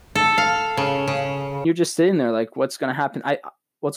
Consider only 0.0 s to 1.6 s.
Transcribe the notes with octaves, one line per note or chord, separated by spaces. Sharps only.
A4
F5
C#3
C#3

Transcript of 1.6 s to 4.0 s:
you're just sitting there like, what's going to happen? I what's